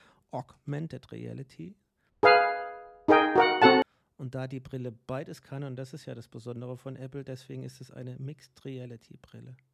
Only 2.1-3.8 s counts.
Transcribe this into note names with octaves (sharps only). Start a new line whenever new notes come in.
G#4 B4 F5
D#4 G#4 A#4 G5
F#4 A#4 F#5
C4 F#4 A4 F#5 A5